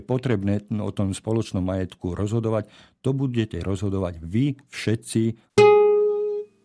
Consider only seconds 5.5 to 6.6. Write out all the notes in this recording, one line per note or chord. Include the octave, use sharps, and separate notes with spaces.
G#4